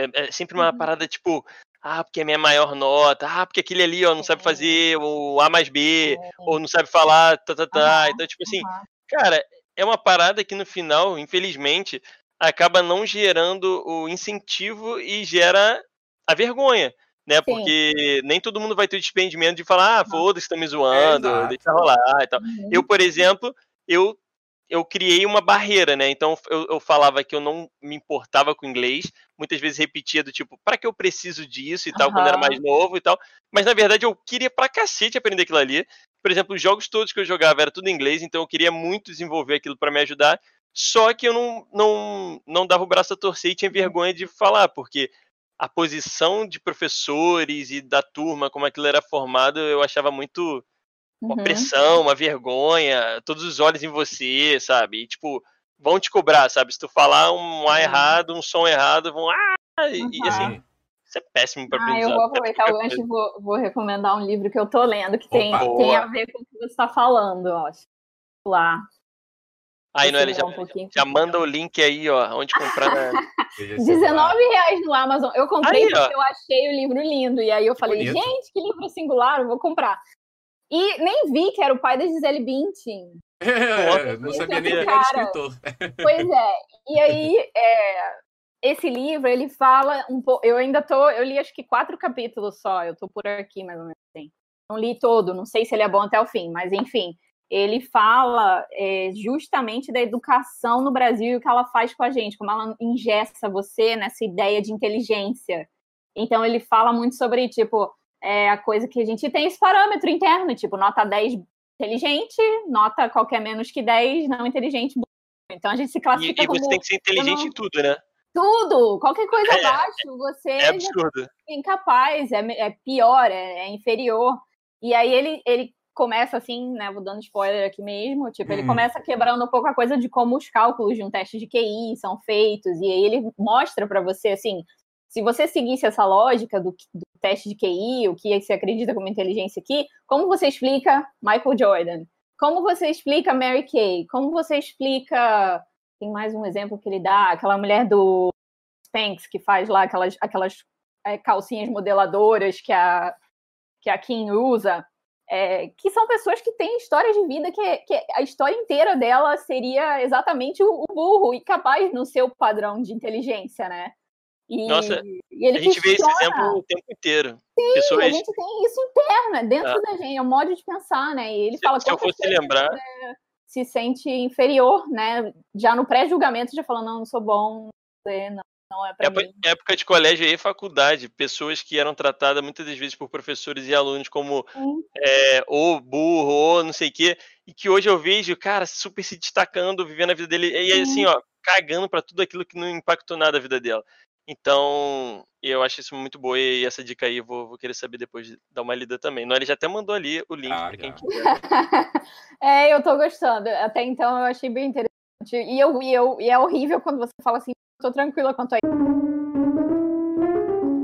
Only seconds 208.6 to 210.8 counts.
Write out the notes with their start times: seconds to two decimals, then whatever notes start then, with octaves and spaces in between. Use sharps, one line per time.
208.63 D#4
208.71 D4
208.79 C#4
208.86 D4
209.35 C#4
209.42 D4
209.56 D#4
209.69 E4
210.17 E4
210.22 F4
210.35 G#4
210.48 G4
210.62 C#4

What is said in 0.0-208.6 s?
É, é sempre uma uhum. parada tipo, ah, porque é minha maior nota, ah, porque aquele ali, ó, não sabe fazer o A mais B, ou não sabe falar, tá, tá, tá. Então, tipo assim, cara, é uma parada que no final, infelizmente, acaba não gerando o incentivo e gera a vergonha né? Sim. Porque nem todo mundo vai ter o despendimento de falar, ah, foda-se, estão me zoando, é, deixa rolar e tal. Uhum. Eu, por exemplo, eu eu criei uma barreira, né? Então eu, eu, falava que eu não me importava com inglês, muitas vezes repetia do tipo, para que eu preciso disso e tal, uhum. quando era mais novo e tal. Mas na verdade eu queria pra cacete aprender aquilo ali. Por exemplo, os jogos todos que eu jogava era tudo em inglês, então eu queria muito desenvolver aquilo para me ajudar. Só que eu não, não, não dava o braço a torcer e tinha vergonha de falar, porque a posição de professores e da turma, como aquilo era formado, eu achava muito uma uhum. pressão, uma vergonha, todos os olhos em você, sabe? E, tipo, vão te cobrar, sabe? Se tu falar um A uhum. errado, um som errado, vão. Ah! E, uhum. e assim, isso é péssimo para ah, Eu vou aproveitar o gancho e vou, vou, recomendar um livro que eu tô lendo, que tem, tem a ver com o que você está falando, ó. Lá. Aí, Noelle, já, um já manda o link aí, ó, onde comprar. Na... 19 reais no Amazon. Eu comprei aí, porque ó. eu achei o livro lindo. E aí eu falei, Bonito. gente, que livro singular, eu vou comprar. E nem vi que era o pai da Gisele Bündchen. É, não sabia nem que era escritor. Pois é. E aí, é, esse livro, ele fala um pouco... Eu ainda tô... Eu li acho que quatro capítulos só. Eu tô por aqui, mais ou menos assim. Não li todo. Não sei se ele é bom até o fim, mas enfim ele fala é, justamente da educação no Brasil e o que ela faz com a gente, como ela ingessa você nessa ideia de inteligência. Então ele fala muito sobre, tipo, é, a coisa que a gente tem esse parâmetro interno, tipo, nota 10 inteligente, nota qualquer menos que 10 não inteligente. Então a gente se classifica e, e você como, tem que ser inteligente em tudo, né? Tudo, qualquer coisa é, abaixo, você é absurdo. é incapaz, é, é pior, é, é, inferior. E aí ele, ele começa assim, né, vou dando spoiler aqui mesmo, tipo, ele hum. começa quebrando um pouco a coisa de como os cálculos de um teste de QI são feitos, e aí ele mostra para você, assim, se você seguisse essa lógica do, do, teste de QI, o que você acredita como inteligência aqui, como você explica Michael Jordan? Como você explica Mary Kay? Como você explica tem mais um exemplo que ele dá, aquela mulher do Spanx que faz lá aquelas, aquelas é, calcinhas modeladoras que a, que a Kim usa, é, que são pessoas que têm histórias de vida que, que a história inteira dela seria exatamente o, o burro e capaz no seu padrão de inteligência, né? E, Nossa, e a gente vê esse exemplo o tempo inteiro. Sim, Pessoas... a gente tem isso interno, é dentro ah. da gente, é um modo de pensar, né? E ele se, fala... Se eu fosse lembrar... É, se sente inferior, né? Já no pré-julgamento já falando, não, não sou bom, não, não é para mim. Época de colégio e faculdade, pessoas que eram tratadas muitas das vezes por professores e alunos como é, ou burro, ou não sei o quê, e que hoje eu vejo, cara, super se destacando, vivendo a vida dele, e assim, ó, cagando para tudo aquilo que não impactou nada a vida dela. Então, eu acho isso muito boa e essa dica aí eu vou, vou querer saber depois de dar uma lida também. Não, ele já até mandou ali o link ah, para quem quiser. é, eu tô gostando. Até então eu achei bem interessante. E, eu, e, eu, e é horrível quando você fala assim, tô tranquila quanto a